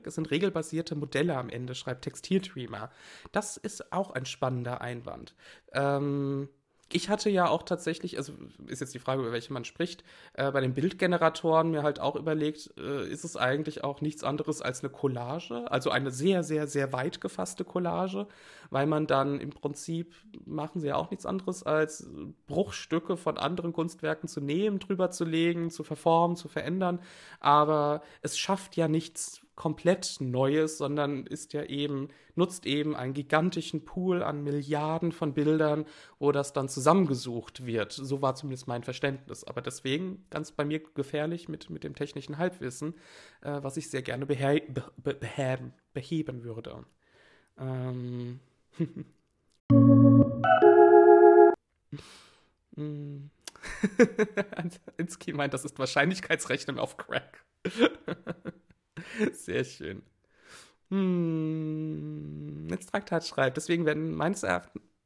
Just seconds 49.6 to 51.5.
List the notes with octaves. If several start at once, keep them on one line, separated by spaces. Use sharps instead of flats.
A#2 C#4
E5 F#5
F4 G#4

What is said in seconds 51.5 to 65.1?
Mm. Insky meint, das ist Wahrscheinlichkeitsrechnen auf Crack. Sehr schön. Hm, jetzt Traktat schreibt, deswegen werden meines Erachtens,